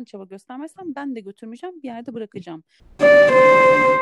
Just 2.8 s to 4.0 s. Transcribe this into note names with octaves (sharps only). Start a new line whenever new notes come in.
D5
C5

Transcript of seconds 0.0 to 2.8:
çaba göstermezsen ben de götürmeyeceğim bir yerde bırakacağım.